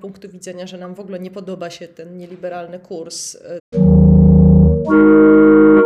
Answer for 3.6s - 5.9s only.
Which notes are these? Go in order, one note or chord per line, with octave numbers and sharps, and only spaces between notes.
D#2 D#3 F#3
G#3 D#4 F#4 A#4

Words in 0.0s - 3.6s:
punktu widzenia, że nam w ogóle nie podoba się ten nieliberalny kurs e,